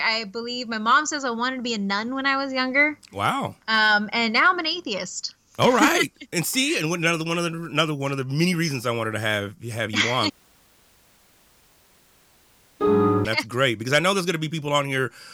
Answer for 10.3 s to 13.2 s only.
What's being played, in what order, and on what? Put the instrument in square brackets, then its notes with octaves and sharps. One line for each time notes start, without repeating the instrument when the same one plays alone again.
[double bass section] G#2 F#3 G3 [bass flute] D4 [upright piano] G#4 [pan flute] D#6